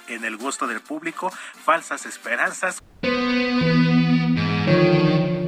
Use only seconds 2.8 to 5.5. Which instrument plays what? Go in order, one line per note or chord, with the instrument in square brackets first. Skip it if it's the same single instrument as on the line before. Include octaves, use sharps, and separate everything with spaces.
[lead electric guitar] B3 [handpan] C5
[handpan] E3
[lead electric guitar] G#2
[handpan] D3 F3 C#5 [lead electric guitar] D#3